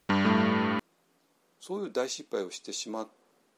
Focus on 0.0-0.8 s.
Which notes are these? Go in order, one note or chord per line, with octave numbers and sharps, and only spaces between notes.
G2 G3
A2 A3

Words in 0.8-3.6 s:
そういう大失敗をしてしまっ